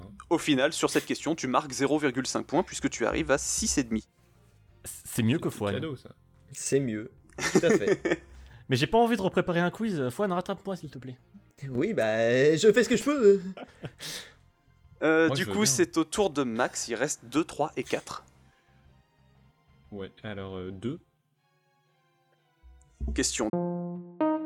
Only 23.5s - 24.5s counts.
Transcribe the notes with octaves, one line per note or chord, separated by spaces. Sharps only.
F3
D#4